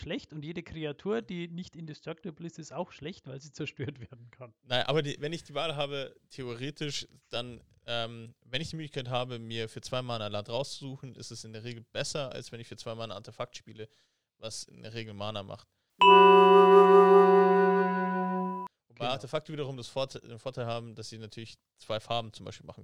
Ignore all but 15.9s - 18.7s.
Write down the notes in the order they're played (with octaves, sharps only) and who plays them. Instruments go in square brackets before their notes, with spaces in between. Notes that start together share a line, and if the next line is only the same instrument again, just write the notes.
[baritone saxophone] F#3 [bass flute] G4 [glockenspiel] B5 E7 F#7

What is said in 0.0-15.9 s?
schlecht und jede Kreatur, die nicht indestructible ist, ist auch schlecht, weil sie zerstört werden kann. Nein, aber die, wenn ich die Wahl habe, theoretisch, dann, ähm, wenn ich die Möglichkeit habe, mir für zwei Mana ein Land rauszusuchen, ist es in der Regel besser, als wenn ich für zwei Mana Artefakt spiele, was in der Regel Mana macht.